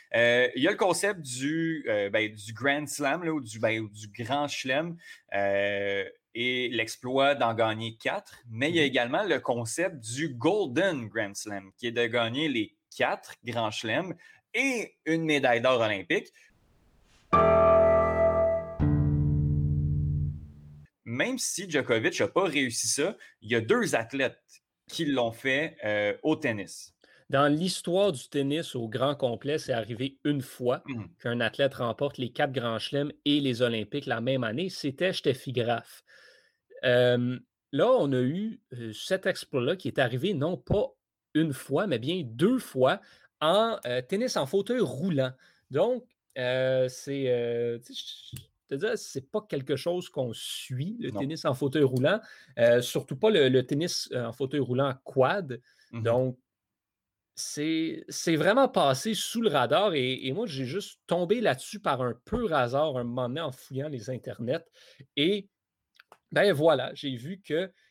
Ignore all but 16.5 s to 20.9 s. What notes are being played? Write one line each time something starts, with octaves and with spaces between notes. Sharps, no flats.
E1 E5 D6
F1 D2 D3